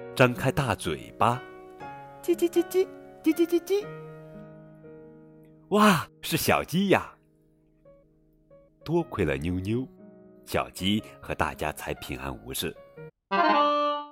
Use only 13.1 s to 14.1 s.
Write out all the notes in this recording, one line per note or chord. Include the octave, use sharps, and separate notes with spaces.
G3
F4
D#4
G#3
D4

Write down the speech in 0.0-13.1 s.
张开大嘴巴，叽叽叽叽叽叽叽叽。哇，是小鸡呀！多亏了妞妞，小鸡和大家才平安无事。